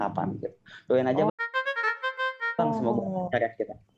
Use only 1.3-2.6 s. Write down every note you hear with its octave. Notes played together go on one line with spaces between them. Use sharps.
A#4
C5
C#5
A#4
A4
A#4
C5
C5
A#4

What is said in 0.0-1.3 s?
kapan. Gitu. Doain aja oh.